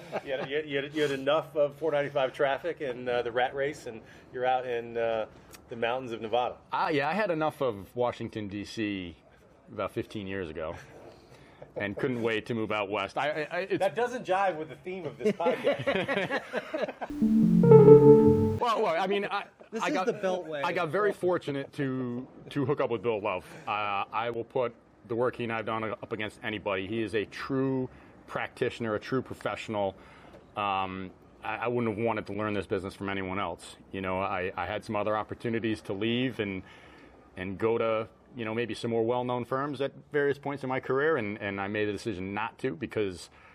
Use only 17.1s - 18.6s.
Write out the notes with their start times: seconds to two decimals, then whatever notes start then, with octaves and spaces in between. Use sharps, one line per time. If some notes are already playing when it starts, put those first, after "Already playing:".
Already playing: D4
17.22 A3
17.43 F3
17.63 C#3 A#4
17.71 A4
17.79 G#4
17.84 D4 A4
18.06 A3
18.26 G2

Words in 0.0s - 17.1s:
you had, you, had, you, had, you had enough of 495 traffic and uh, the rat race, and you're out in uh, the mountains of Nevada. Uh, yeah, I had enough of Washington D.C. about 15 years ago, and couldn't wait to move out west. I, I, I it's, That doesn't jive with the theme of this podcast.